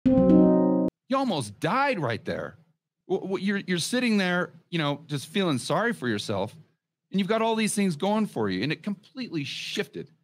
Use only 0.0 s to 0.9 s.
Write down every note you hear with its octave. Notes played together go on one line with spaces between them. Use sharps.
C4
F#3
D#4